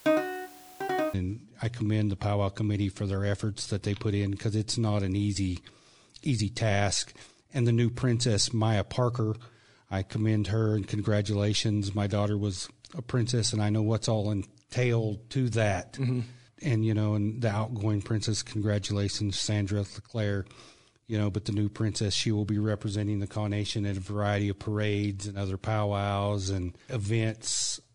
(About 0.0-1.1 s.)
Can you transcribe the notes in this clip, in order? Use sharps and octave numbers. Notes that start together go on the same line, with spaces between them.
D#4
F#4
G4
F#4
D#4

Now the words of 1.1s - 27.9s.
And I commend the powwow committee for their efforts that they put in because it's not an easy, easy task. And the new princess, Maya Parker, I commend her and congratulations. My daughter was a princess, and I know what's all entailed to that. Mm-hmm. And you know, and the outgoing princess, congratulations, Sandra Leclaire. You know, but the new princess, she will be representing the Kaw Nation at a variety of parades and other powwows and events.